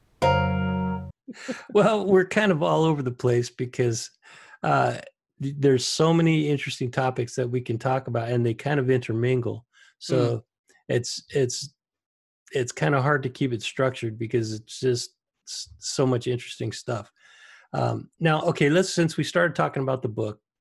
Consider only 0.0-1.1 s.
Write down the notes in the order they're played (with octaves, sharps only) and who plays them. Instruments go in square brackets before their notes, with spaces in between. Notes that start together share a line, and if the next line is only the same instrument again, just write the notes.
[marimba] F2 C#3 C5 [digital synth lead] F#3 [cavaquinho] A#4 F5